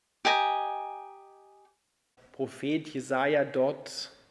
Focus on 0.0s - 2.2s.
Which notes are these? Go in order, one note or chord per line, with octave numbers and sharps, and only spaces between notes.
G4 D#5 G#5 A#5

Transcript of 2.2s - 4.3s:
Prophet Jesaja dort